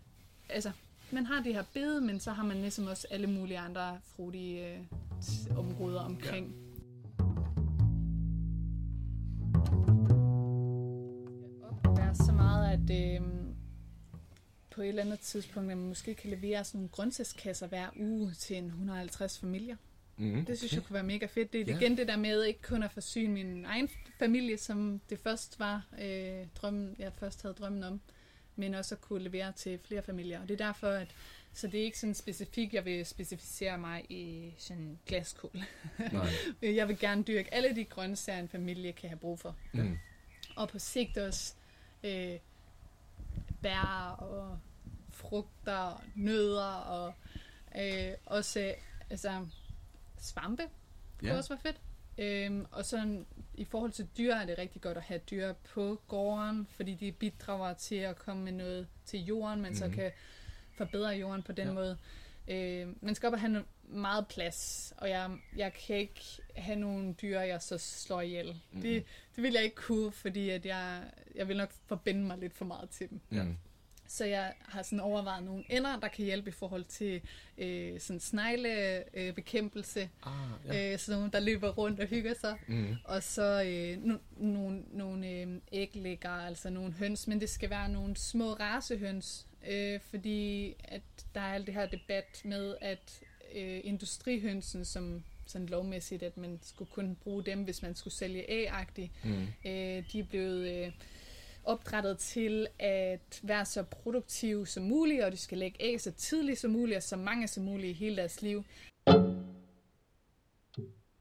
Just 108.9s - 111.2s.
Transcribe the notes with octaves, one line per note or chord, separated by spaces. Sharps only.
C#2 F#2 F3 A4 F5